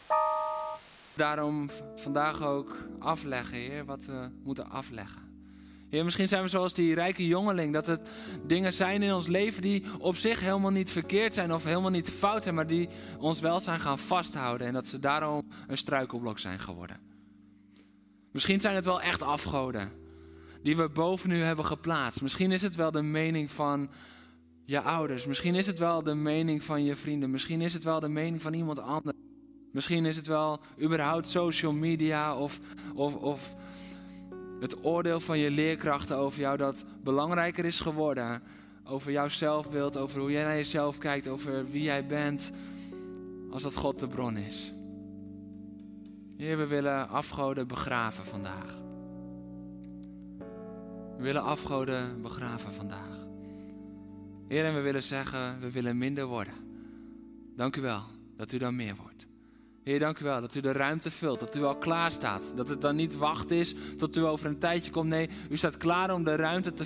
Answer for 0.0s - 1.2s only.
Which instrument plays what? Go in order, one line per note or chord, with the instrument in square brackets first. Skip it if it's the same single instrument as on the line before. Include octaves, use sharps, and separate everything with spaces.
[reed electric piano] D#5 A5 A#5 D6 D#6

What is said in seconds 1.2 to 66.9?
daarom vandaag ook afleggen, Heer, wat we moeten afleggen. Heer, misschien zijn we zoals die rijke jongeling, dat het dingen zijn in ons leven die op zich helemaal niet verkeerd zijn of helemaal niet fout zijn, maar die ons wel zijn gaan vasthouden en dat ze daarom een struikelblok zijn geworden. Misschien zijn het wel echt afgoden die we boven u hebben geplaatst. Misschien is het wel de mening van je ouders. Misschien is het wel de mening van je vrienden. Misschien is het wel de mening van iemand anders. Misschien is het wel überhaupt social media of, of, of het oordeel van je leerkrachten over jou dat belangrijker is geworden. Over jouw zelfbeeld, over hoe jij naar jezelf kijkt, over wie jij bent. Als dat God de bron is. Heer, we willen afgoden begraven vandaag. We willen afgoden begraven vandaag. Heer, en we willen zeggen, we willen minder worden. Dank u wel dat u dan meer wordt. Heer, dank u wel dat u de ruimte vult, dat u al klaar staat. Dat het dan niet wacht is tot u over een tijdje komt. Nee, u staat klaar om de ruimte te